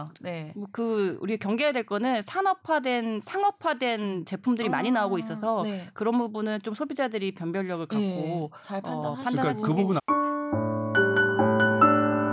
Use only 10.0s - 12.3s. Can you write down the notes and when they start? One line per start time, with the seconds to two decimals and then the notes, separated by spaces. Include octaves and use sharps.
10.08 D4 C#6
10.52 A2
10.95 G3 F#6
11.17 F#6
11.39 A2
11.60 F#6
11.81 D4 E6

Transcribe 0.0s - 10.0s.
네. 뭐그 우리가 경계해야 될 거는 산업화된 상업화된 제품들이 많이 아, 나오고 있어서 네. 그런 부분은 좀 소비자들이 변별력을 갖고 예, 잘 어, 판단하시고 그러니까 판단하시는 그 부분 게